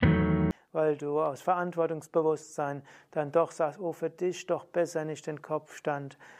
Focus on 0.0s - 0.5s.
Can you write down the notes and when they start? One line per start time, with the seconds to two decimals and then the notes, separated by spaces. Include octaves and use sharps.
0.02 E2 D#3 F#3 A3 B3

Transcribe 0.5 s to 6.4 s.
weil du aus Verantwortungsbewusstsein dann doch sagst, oh, für dich doch besser nicht den Kopfstand